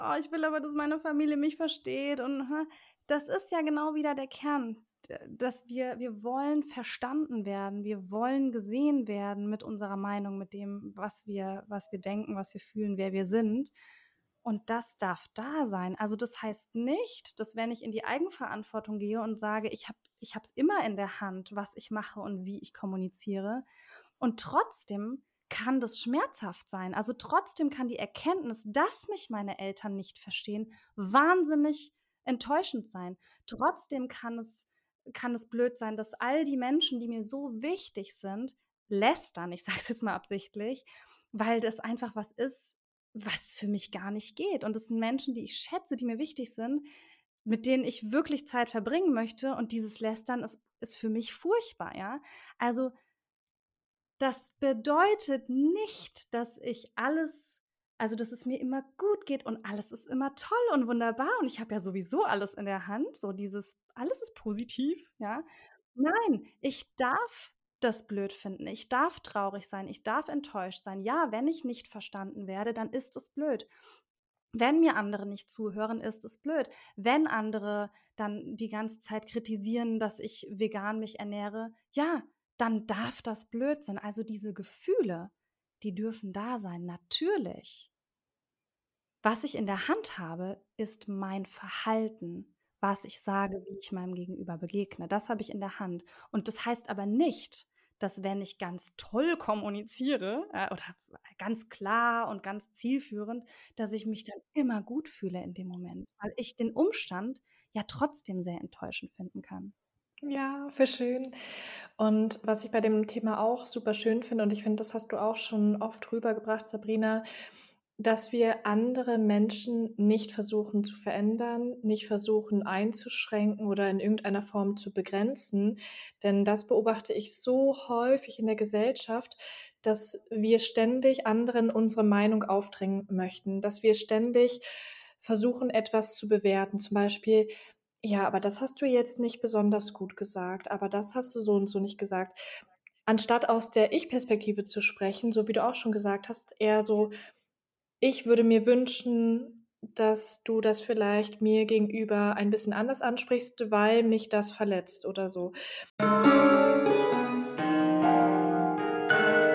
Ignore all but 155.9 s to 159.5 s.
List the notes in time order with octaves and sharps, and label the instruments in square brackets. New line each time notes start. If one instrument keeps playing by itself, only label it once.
[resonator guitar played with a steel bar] G#3 A4
C#4 D4 G4 A4 C#5
G#4 B4
B3
[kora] D#3 [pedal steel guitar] F3
[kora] G3 A#3 [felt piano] F5 F#5 G#5
[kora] G#4 A#4
[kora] D#3 G#3 A3 [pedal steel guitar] B3 F#6